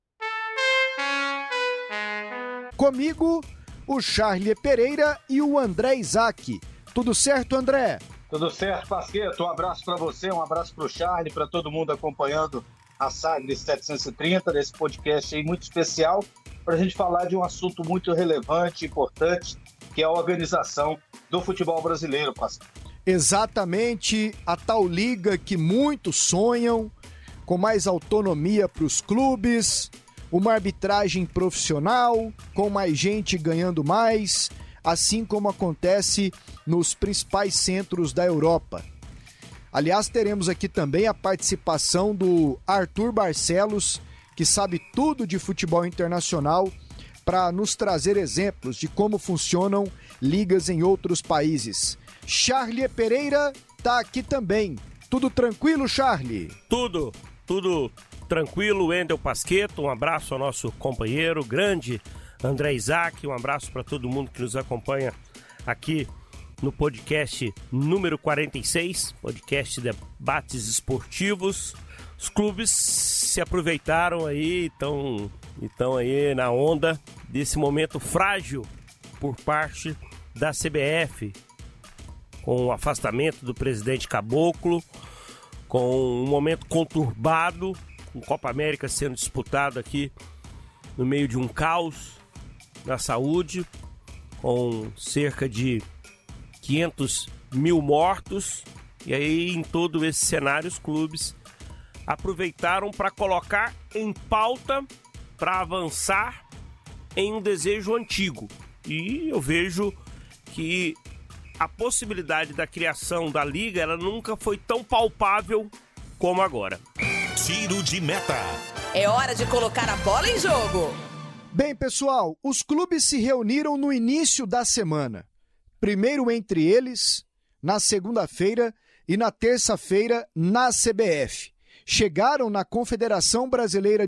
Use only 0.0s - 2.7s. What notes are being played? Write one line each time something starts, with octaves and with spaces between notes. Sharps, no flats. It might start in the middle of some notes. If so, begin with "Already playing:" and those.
A4
C5
C#4
B4
G#3
B3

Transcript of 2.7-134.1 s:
Comigo, o Charlie Pereira e o André Isaac. Tudo certo, André? Tudo certo, Pasqueto. Um abraço para você, um abraço para o Charlie, para todo mundo acompanhando a Sagres 730, desse podcast aí muito especial, para a gente falar de um assunto muito relevante, importante, que é a organização do futebol brasileiro, Pasqueto. Exatamente a tal liga que muitos sonham, com mais autonomia para os clubes, uma arbitragem profissional, com mais gente ganhando mais, assim como acontece nos principais centros da Europa. Aliás, teremos aqui também a participação do Arthur Barcelos, que sabe tudo de futebol internacional, para nos trazer exemplos de como funcionam ligas em outros países. Charlie Pereira tá aqui também. Tudo tranquilo, Charlie? Tudo, tudo tranquilo. Wendel Pasqueto, um abraço ao nosso companheiro, grande André Isaac, um abraço para todo mundo que nos acompanha aqui no podcast número 46, podcast Debates Esportivos. Os clubes se aproveitaram aí, estão estão aí na onda desse momento frágil por parte da CBF, com o afastamento do presidente Caboclo, com um momento conturbado, com Copa América sendo disputado aqui no meio de um caos na saúde, com cerca de 500 mil mortos. E aí, em todo esse cenário, os clubes aproveitaram para colocar em pauta, para avançar em um desejo antigo. E eu vejo que a possibilidade da criação da liga ela nunca foi tão palpável como agora. Tiro de meta. É hora de colocar a bola em jogo. Bem, pessoal, os clubes se reuniram no início da semana. Primeiro entre eles, na segunda-feira e na terça-feira na CBF. Chegaram na Confederação Brasileira